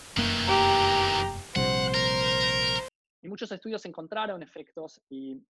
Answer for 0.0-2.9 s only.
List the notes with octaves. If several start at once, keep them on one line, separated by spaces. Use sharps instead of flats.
F1 F#2 D#3 E3 A#3
G4 A#5
A#1 C3 G3 C5 F#5
A#4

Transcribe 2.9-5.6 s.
Y muchos estudios encontraron efectos y